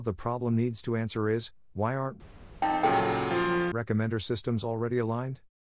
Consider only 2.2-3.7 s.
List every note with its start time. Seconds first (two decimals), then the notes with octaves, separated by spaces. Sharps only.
2.62 F2 D#4 G5 A5
2.83 A#2 C#3 F#3 A4 G5
3.31 F3 F4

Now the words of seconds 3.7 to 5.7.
recommender systems already aligned?